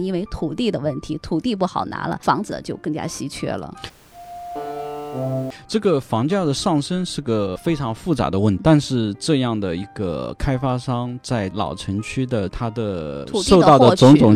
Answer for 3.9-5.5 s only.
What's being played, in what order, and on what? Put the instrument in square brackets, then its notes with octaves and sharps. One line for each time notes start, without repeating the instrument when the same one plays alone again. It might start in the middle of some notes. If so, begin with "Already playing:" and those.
[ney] F5
[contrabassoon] D3
[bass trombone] C3 [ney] E5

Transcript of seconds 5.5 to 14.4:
这个房价的上升是个非常复杂的问题，但是这样的一个开发商在老城区的他的土地的受到的种种嗯。